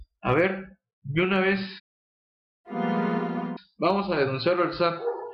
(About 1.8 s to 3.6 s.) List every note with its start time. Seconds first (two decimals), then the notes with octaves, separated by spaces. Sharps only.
2.70 F3 G3 G#3 A#3 B3 F4